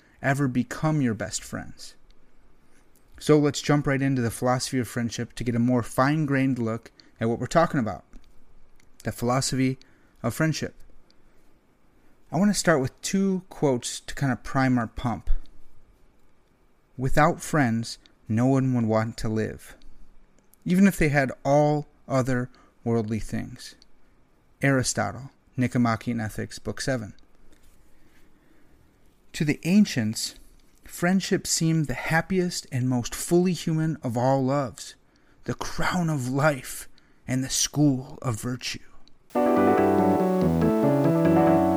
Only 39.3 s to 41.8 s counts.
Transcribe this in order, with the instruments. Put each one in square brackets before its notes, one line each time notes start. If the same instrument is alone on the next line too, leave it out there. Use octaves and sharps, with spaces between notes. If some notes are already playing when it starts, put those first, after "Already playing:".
[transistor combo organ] B3 [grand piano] D4 F#4
[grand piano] E4 G4
[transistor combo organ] G2 [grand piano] G4 B4
[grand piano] F#4 A4
[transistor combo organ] G2 [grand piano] E4 G4
[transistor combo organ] F#3 [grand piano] D4 F#4
[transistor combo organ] F#3
E2
[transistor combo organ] A3 [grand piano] E4
[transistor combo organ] C#3 [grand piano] D4
[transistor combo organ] E3 [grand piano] E4
[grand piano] D4
[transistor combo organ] F#2 [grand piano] E4
[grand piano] D4 F#4
[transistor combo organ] F#2 [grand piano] E4